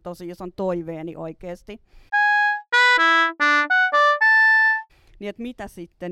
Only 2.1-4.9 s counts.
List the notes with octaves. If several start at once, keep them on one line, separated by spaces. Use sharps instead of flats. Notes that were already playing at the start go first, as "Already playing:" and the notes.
G#5
B4
E4
D4
F#5
D5
A5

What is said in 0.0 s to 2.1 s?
tosi ison toiveeni oikeasti.